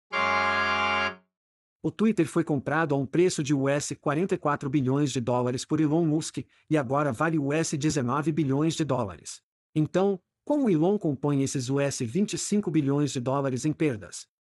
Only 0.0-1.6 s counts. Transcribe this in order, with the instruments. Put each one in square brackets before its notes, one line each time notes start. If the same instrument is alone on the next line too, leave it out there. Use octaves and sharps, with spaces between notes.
[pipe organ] F#2 G#3 C#5 C6 D6 F6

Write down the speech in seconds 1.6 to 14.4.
O Twitter foi comprado a um preço de US 44 bilhões de dólares por Elon Musk e agora vale US 19 bilhões de dólares. Então, como Elon compõe esses US 25 bilhões de dólares em perdas?